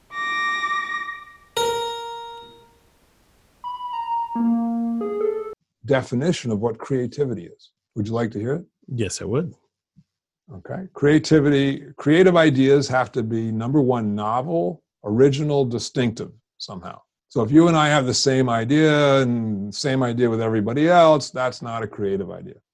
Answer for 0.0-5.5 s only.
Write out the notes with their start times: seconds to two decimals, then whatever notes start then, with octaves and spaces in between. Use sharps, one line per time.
0.14 D6 A#6
1.57 A#4
3.64 B5
3.93 A#5
4.35 A#3
5.01 G#4
5.21 A4